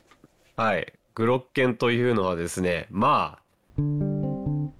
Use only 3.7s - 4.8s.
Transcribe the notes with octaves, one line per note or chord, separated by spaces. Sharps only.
D3
G3
C4
D3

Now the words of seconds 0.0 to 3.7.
はい。グロッケンというのはですねまあ